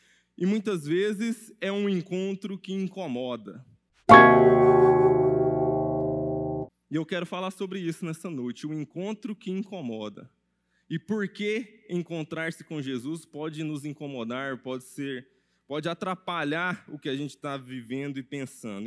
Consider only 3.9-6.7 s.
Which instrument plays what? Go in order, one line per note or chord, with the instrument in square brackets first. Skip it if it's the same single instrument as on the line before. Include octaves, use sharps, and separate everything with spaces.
[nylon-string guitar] D#2 C3 [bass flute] F#4 [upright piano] F5 C#6 G#6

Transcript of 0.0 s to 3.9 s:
E muitas vezes é um encontro que incomoda.